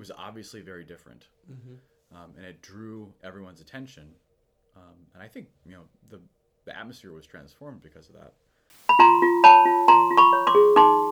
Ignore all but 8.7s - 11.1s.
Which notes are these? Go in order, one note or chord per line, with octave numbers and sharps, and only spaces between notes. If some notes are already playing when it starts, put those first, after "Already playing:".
B5
F4 A#5 C6
F4
C#5 A5 B5
F4
F4 A#5 C6
F4
B5 C#6
C#5
C6 D6
G#4
D#4 C6 D6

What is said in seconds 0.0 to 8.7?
was obviously very different. Um, and it drew everyone's attention. Um, and I think you know the the atmosphere was transformed because of that.